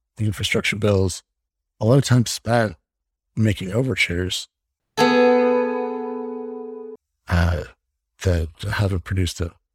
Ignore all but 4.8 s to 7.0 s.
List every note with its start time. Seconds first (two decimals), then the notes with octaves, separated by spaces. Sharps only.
4.97 B3 G#4 A4